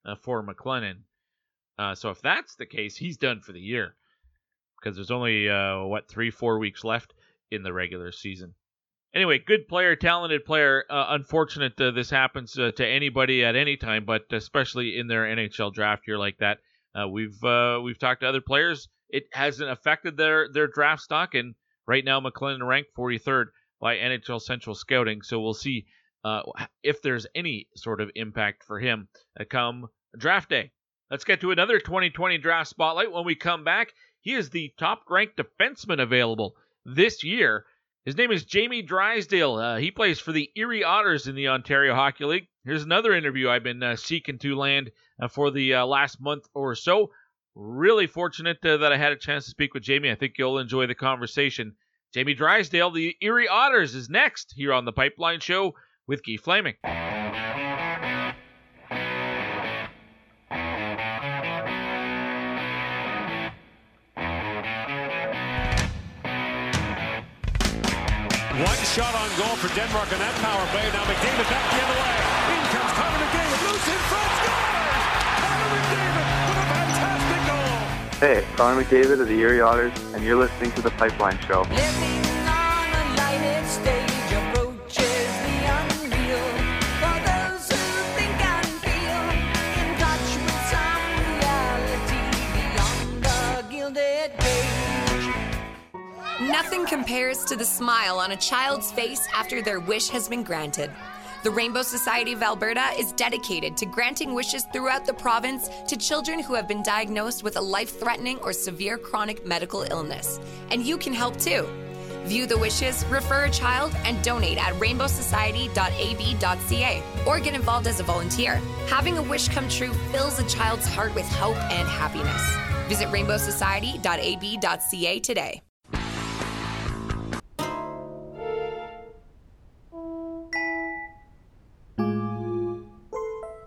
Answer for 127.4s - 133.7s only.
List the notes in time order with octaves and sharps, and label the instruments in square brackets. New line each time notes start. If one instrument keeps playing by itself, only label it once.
[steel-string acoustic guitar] D2 [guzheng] D#4 E4 C5
[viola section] A4 A#4 F5
[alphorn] E4
[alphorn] E4 [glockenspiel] G#5 B6
[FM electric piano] A2 G#3 F4 G#5 D6
A4 B4 C6
E5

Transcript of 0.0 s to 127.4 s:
for McClennon. so if that's the case, he's done for the year because there's only what three, four weeks left in the regular season. Anyway, good player, talented player. Uh, unfortunate uh, this happens uh, to anybody at any time, but especially in their NHL draft year like that. Uh, we've uh, we've talked to other players. It hasn't affected their their draft stock, and right now McClennon ranked 43rd by NHL Central Scouting. So we'll see uh, if there's any sort of impact for him come draft day. Let's get to another 2020 draft spotlight. When we come back, he is the top ranked defenseman available this year. His name is Jamie Drysdale. Uh, he plays for the Erie Otters in the Ontario Hockey League. Here's another interview I've been uh, seeking to land uh, for the uh, last month or so. Really fortunate uh, that I had a chance to speak with Jamie. I think you'll enjoy the conversation. Jamie Drysdale, the Erie Otters, is next here on the Pipeline Show with Guy Flaming. One shot on goal for Denmark on that power play. Now McDavid back the other way. In comes Connor McDavid. Loose in front. Scores! Connor McDavid with a fantastic goal. Hey, Connor McDavid of the Erie Otters, and you're listening to The Pipeline Show. Nothing compares to the smile on a child's face after their wish has been granted. The Rainbow Society of Alberta is dedicated to granting wishes throughout the province to children who have been diagnosed with a life threatening or severe chronic medical illness. And you can help too. View the wishes, refer a child, and donate at rainbowsociety.ab.ca or get involved as a volunteer. Having a wish come true fills a child's heart with hope and happiness. Visit rainbowsociety.ab.ca today.